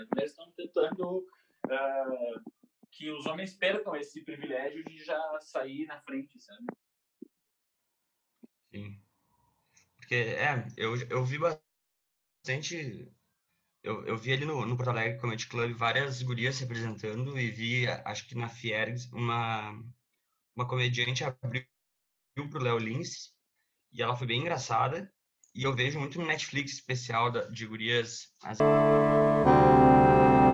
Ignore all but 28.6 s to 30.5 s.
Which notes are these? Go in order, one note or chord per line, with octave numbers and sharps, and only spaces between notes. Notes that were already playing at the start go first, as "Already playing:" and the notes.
Already playing: D3 A3 E4
D2 C3 G3 C4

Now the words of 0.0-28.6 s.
As mulheres estão tentando uh, que os homens percam esse privilégio de já sair na frente, sabe? Sim. Porque, é, eu, eu vi bastante. Eu, eu vi ali no, no Porto Alegre Comedy Club várias gurias se apresentando e vi, acho que na Fiergs, uma, uma comediante abriu pro Léo Lins e ela foi bem engraçada. E eu vejo muito no Netflix especial da, de gurias, mas